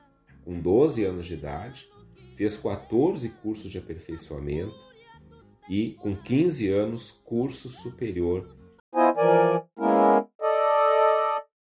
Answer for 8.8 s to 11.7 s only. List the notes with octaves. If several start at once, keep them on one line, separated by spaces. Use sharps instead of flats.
B3 E4 F4 C5 D#5 G#5
E3 F3 A#4 D5 G#5
G#3 A#3 B3 C#4 E4 A#4
A4 D5 D#5